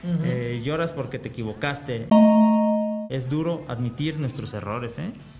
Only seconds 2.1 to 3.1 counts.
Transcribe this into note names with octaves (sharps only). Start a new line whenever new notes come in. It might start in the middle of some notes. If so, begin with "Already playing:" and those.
A3 D#5 A#5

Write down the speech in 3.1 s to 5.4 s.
Es duro admitir nuestros errores, ¿eh?